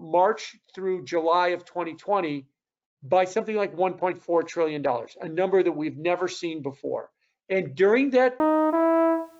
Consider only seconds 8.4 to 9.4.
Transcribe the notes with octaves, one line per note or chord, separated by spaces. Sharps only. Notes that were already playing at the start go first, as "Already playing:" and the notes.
Already playing: D#4
E4